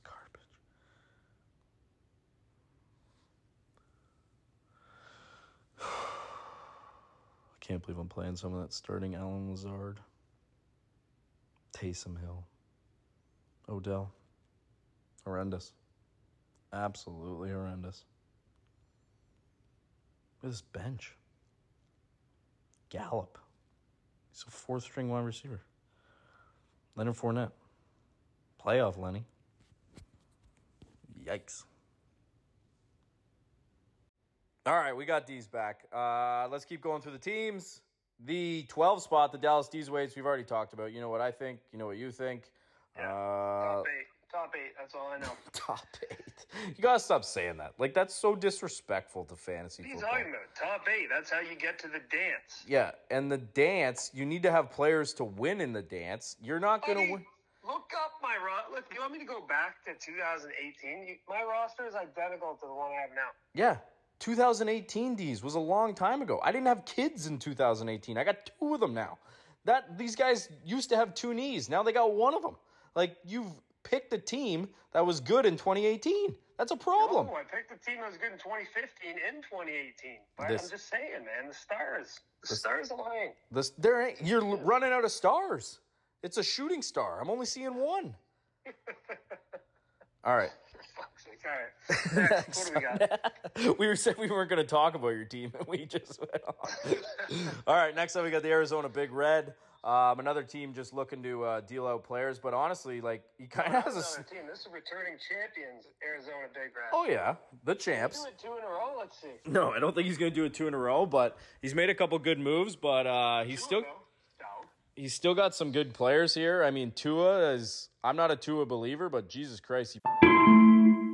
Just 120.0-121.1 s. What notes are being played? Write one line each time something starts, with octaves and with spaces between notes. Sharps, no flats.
A5
E4 C6
A3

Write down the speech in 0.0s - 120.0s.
garbage. Can't believe I'm playing some of that starting Allen Lazard, Taysom Hill, Odell. Horrendous. Absolutely horrendous. This bench. Gallup. He's a fourth string wide receiver. Leonard Fournette. Playoff Lenny. Yikes. All right, we got D's back. Uh, let's keep going through the teams. The 12 spot, the Dallas D's weights, we've already talked about. You know what I think. You know what you think. Uh, Top eight. Top eight. That's all I know. top eight. You gotta stop saying that. Like that's so disrespectful to fantasy What are you football. talking about? Top eight. That's how you get to the dance. Yeah, and the dance, you need to have players to win in the dance. You're not gonna win. Look up my roster. Look, you want me to go back to 2018? You, my roster is identical to the one I have now. Yeah. 2018 D's was a long time ago. I didn't have kids in 2018. I got two of them now. That these guys used to have two knees. Now they got one of them. Like you've picked a team that was good in 2018. That's a problem. Oh, I picked a team that was good in 2015 and 2018. But This- I'm just saying, man, the stars, the stars align. This there ain't you're running out of stars. It's a shooting star. I'm only seeing one. All right. For fuck's sake. All right. Next, what do we got? we were said we weren't going to talk about your team, and we just went on. All right, next up we got the Arizona Big Red. Um, another team just looking to uh, deal out players, but honestly, like he kind of has a. Team. This is returning champions, Arizona Big Red. Oh yeah, the champs. Do it two in a row. Let's see. No, I don't think he's going to do it two in a row, but he's made a couple good moves. But uh, he's still No. No. He's still got some good players here. I mean, Tua is. I'm not a Tua believer, but Jesus Christ, he